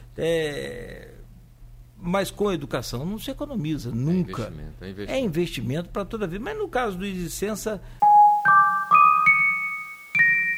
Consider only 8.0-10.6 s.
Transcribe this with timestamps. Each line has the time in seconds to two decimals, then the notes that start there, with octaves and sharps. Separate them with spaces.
8.02 G#5
8.45 D6 G6
8.91 D6 D#6 D#7
9.26 C#7
10.15 A#6 D7